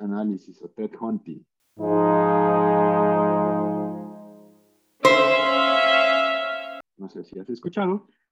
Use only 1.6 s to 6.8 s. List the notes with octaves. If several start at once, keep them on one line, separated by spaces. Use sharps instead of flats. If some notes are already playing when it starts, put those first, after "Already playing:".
G#2 F3 G#3 D#4
C#4 C5 E5 F5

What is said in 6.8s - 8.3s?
No sé si has escuchado,